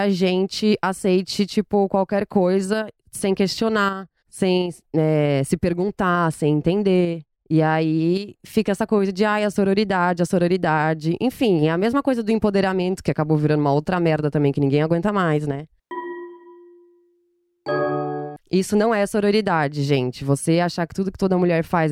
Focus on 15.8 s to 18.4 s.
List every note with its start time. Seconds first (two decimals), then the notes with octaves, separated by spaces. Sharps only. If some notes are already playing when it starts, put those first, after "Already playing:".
15.91 F4
17.66 D3 F#4 A4 D5 G#5 D#6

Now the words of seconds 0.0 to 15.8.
a gente aceite, tipo, qualquer coisa sem questionar, sem é, se perguntar, sem entender. E aí fica essa coisa de, ai, a sororidade, a sororidade. Enfim, é a mesma coisa do empoderamento, que acabou virando uma outra merda também, que ninguém aguenta mais, né?